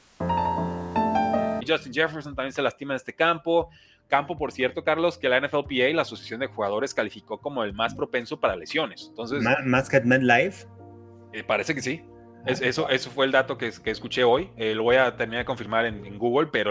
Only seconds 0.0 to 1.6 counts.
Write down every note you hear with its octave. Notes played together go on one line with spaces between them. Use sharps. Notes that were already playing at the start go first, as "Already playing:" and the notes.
F2
A#5
A5
A#5
F2
A3 A5
G5
A3 D#5